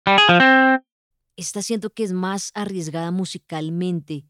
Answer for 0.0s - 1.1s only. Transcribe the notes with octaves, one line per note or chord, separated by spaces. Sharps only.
G3
G#4
F3
C4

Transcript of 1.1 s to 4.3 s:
esta siento que es más arriesgada musicalmente